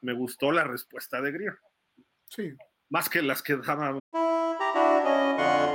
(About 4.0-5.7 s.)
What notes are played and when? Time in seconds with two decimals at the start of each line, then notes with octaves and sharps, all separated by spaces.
4.14 E4
4.60 G4 A#5
4.75 D4 E4 F#4
5.04 C#4 D#5
5.38 F2 D3 F4 F#5 C6 C#6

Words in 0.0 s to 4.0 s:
me gustó la respuesta de Grier. Sí. Más que las que daba